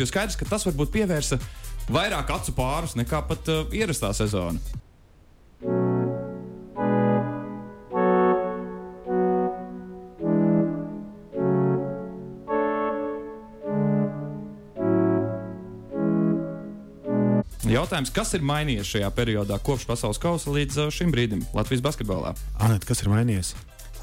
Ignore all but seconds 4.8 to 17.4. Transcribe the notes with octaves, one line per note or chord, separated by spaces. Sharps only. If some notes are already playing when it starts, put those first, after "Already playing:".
B2 F#3 A3 C#4
B2 G#3 D4 G#4 B4
F#3 B3 F#4 A4 C#5
F#3 B3 F#4
E3 G#3 D4
C#3 F#3 A3 C#4
A3 D4 A4 C#5
D3 G#3 D4
A2 F#3 C#4 E4
E3 G#3 C#4
B2 G#3 D4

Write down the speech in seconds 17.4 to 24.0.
Jautājums, kas ir mainījies šajā periodā kopš pasaules kausa līdz uh, šim brīdim Latvijas basketbolā? Anēt, kas ir mainījies?